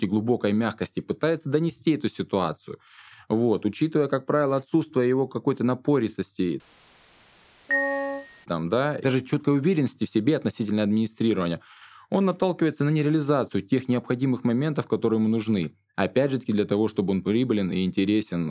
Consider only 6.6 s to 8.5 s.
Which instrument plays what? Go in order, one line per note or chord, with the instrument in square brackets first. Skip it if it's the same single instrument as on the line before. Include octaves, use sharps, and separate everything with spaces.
[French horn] C#4 [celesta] A#6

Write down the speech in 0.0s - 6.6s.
глубокой мягкости пытается донести эту ситуацию. Вот, учитывая, как правило, отсутствие его какой-то напористости,